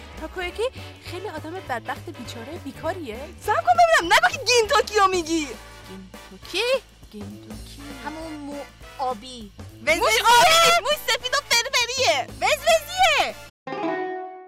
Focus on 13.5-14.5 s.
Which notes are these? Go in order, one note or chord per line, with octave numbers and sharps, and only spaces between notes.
C4
G4
G#4
E4
F#4